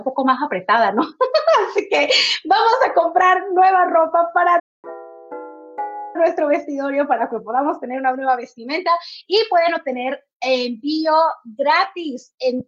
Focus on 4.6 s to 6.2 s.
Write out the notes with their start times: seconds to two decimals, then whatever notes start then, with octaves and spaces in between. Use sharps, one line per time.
4.84 F4 G#4 B4 E5 G5
5.31 D#4 F#4 B4 D5
5.78 G#4 C5 F5 G#5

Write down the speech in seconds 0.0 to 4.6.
un poco más apretada, ¿no? Así que vamos a comprar nueva ropa para